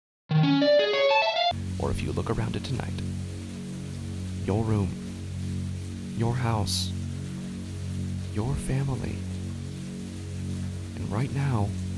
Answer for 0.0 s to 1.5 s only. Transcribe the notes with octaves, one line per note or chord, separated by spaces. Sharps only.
D#3
C#4
D5
G#4
C#5
A5
E5
F5